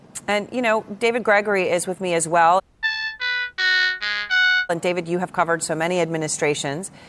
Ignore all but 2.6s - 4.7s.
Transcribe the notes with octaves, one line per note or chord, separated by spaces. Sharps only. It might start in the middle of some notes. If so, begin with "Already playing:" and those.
A5
B4
F#4
G#3
F#5